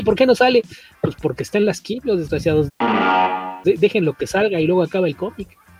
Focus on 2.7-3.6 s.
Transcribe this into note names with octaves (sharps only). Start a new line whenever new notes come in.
A#2
A2
G2
F#2